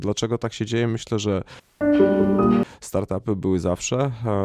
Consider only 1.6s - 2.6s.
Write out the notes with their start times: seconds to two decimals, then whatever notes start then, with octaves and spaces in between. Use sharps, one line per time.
1.81 D4
1.99 G3
2.20 G3
2.38 A#2 D#6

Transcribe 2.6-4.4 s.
startupy były zawsze